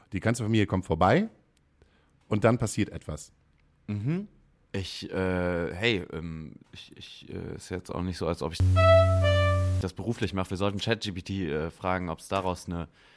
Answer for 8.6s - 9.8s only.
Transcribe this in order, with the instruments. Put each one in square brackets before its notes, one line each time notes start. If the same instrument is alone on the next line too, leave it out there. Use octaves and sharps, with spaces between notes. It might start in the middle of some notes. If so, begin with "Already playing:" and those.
Already playing: [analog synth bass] F#2
[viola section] E5
D5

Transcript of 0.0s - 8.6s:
die ganze Familie kommt vorbei und dann passiert etwas. Ich, äh, hey, ähm, ich, ich äh, ist jetzt auch nicht so, als ob ich